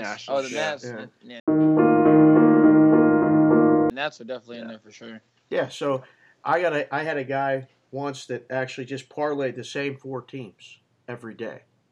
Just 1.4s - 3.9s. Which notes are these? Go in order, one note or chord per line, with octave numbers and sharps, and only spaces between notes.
D#3
A#3 F4
D#3
A#3 F4
D#3
A#3 F4
D#3
A#3 F4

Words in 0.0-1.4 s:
Nationals, Oh, the yeah. Nats. Yeah. Yeah.